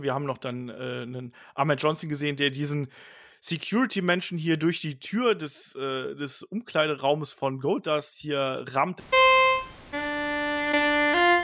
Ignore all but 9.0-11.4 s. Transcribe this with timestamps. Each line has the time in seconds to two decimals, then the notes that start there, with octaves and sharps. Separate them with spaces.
9.13 C5
9.93 D4
10.73 D4
11.14 F4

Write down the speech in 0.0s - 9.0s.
Wir haben noch dann äh, einen Ahmed Johnson gesehen, der diesen Security-Menschen hier durch die Tür des, äh, des Umkleideraumes von Goldust hier rammt.